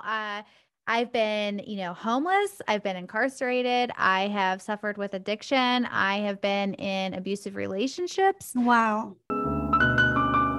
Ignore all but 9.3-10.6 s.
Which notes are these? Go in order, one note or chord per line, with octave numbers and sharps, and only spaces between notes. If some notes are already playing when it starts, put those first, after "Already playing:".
Already playing: C#3 G#3 B3 E6
D2
E6
B2 F#6
F#6
C#4 D6
D6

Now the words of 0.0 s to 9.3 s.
Uh, I've been, you know, homeless. I've been incarcerated. I have suffered with addiction. I have been in abusive relationships. Wow.